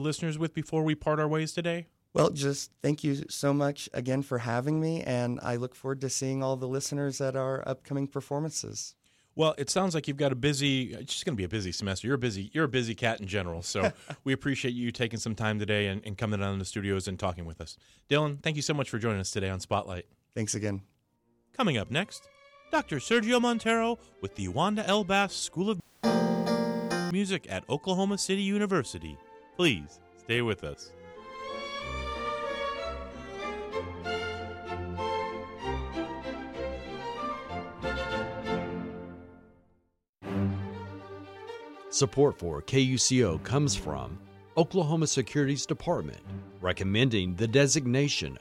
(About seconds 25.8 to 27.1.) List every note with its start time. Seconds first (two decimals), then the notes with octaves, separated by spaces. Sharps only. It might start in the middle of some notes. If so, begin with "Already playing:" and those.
26.04 D2 C3 F3 A#3 D4
26.47 A#3 D4
26.91 F3 C4 F4